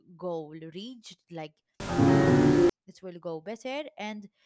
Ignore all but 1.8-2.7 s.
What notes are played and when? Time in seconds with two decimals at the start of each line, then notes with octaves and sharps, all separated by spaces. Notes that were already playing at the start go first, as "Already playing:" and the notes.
Already playing: F1
1.89 F2
1.98 A2 C#3
2.07 F#3
2.26 F2 B2 D3
2.54 F3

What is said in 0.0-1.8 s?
goal reached like